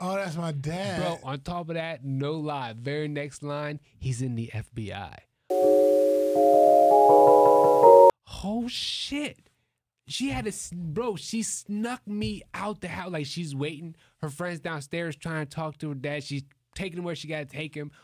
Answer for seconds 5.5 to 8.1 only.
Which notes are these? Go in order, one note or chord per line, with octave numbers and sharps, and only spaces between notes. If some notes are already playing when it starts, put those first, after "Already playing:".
Already playing: D#4 F#4 G#4 C#5 F#5
D#4 G#4 C#5
D#4 G#4 C#5 F5
D#5
D#5
F5
G#4 G#5
D#4 G#4 B4 C#5 B5
B4 B5
B4 B5
B4 B5
F#4 A#4 C#5 A#5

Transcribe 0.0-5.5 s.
Oh, that's my dad. Bro, on top of that, no lie. Very next line, he's in the FBI.